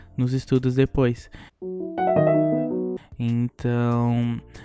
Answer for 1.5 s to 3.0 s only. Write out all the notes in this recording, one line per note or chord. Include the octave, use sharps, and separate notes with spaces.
F#3
E4
F#3 F#5
E5
D#3 D#5
E5
D#4
B3
F#3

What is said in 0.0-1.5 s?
nos estudos depois.